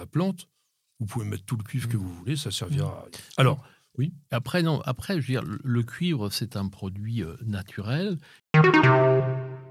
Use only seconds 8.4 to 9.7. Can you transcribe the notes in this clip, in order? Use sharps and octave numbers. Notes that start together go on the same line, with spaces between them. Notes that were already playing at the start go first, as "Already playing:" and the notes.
D#3
F#4
D#4
C3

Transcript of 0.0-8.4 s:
plante, vous pouvez mettre tout le cuivre que vous voulez, ça servira. Alors, oui? Après, non, après, je veux dire, le cuivre, c'est un produit euh, naturel